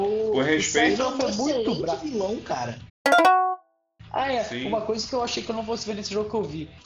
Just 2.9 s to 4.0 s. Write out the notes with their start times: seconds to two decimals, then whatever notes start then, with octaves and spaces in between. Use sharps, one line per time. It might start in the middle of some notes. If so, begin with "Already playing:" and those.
3.06 C#4
3.12 F5
3.18 E4
3.25 F#4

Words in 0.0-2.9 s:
O, com o respeito. É Sephiroth é muito bravo. vilão, cara.